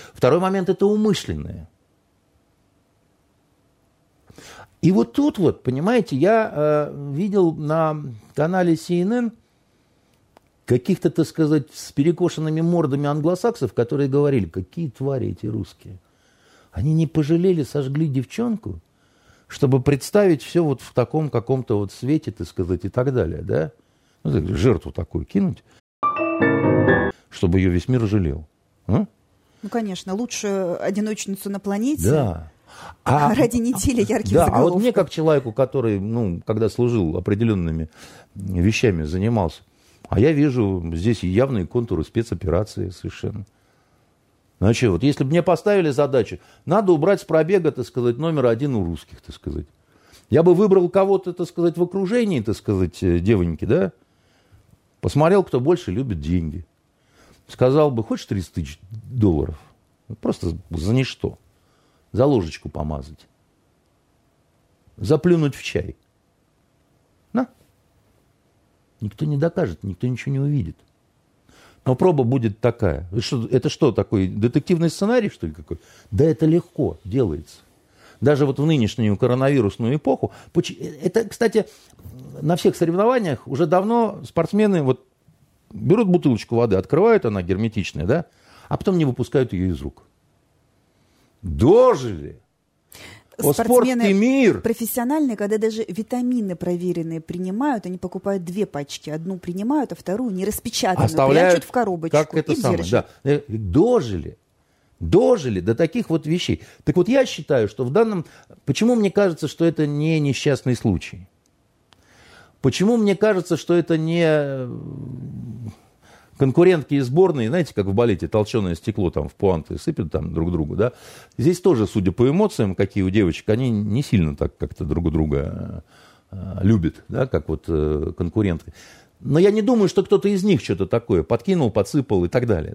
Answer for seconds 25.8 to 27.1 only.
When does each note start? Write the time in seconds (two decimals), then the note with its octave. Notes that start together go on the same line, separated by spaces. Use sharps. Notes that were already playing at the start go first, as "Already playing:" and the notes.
26.03 D6
26.16 E4 D#5 E7
26.40 A2 C#3 A#4 A6 C#7
26.63 G#1 B2 D#4 A#5
26.87 E2 G3 G4 G#6 A6